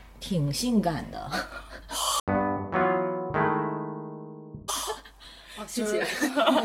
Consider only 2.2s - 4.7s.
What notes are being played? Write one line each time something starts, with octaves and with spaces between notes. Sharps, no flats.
G2 B3
E3 F#3 B3 F4
D#3 G#3 A3 E4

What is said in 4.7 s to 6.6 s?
哦，谢谢。